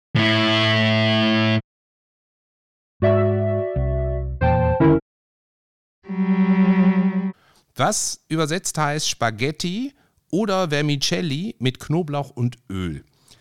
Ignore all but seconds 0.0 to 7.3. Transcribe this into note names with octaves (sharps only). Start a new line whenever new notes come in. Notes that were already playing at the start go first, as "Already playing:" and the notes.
A2 E4
G#2 F#4 D5 E5
C2
D#1 E2 A#2 C5 G5 A5
E1 D3 D#3 C#4 E4 A#4
F#3 G3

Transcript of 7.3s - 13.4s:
Was übersetzt heißt Spaghetti oder Vermicelli mit Knoblauch und Öl.